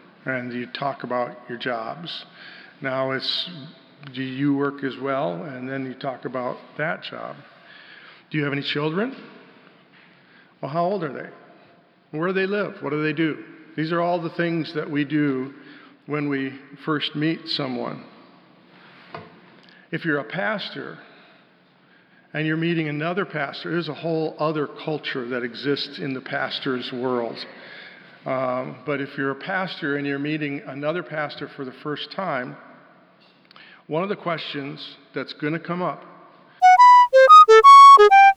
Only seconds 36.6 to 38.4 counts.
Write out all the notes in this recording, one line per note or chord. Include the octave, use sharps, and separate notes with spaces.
F#5
B5
C5
D#6
A4
C#6
G#4
G5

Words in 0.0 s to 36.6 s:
And you talk about your jobs. Now it's, Do you work as well? And then you talk about that job. Do you have any children? Well, how old are they? Where do they live? What do they do? These are all the things that we do when we first meet someone. If you're a pastor and you're meeting another pastor, there's a whole other culture that exists in the pastor's world. Um, but if you're a pastor and you're meeting another pastor for the first time, one of the questions that's going to come up